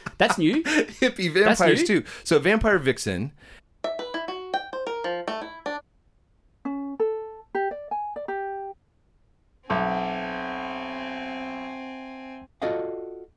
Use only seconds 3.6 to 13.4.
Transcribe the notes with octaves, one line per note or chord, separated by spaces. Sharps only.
E5
B4
E4
F#4
G5
C5
A#4
F3
A3
E4
D4
C#4
A4
G4
D5
G#5
D5
G4
B1 C4 E5 F#5 G#5 A5 D6
F4 F#4 A4 D5 D#5 F5